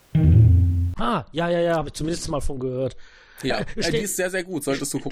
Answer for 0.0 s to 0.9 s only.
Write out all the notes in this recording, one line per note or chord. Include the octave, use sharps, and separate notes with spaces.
D#3
E2
A2
F2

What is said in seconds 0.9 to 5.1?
ah, ja, ja, ja, habe ich zumindest mal von gehört. Ja, Äh, äh, stell- die ist sehr, sehr gut, solltest du gucken.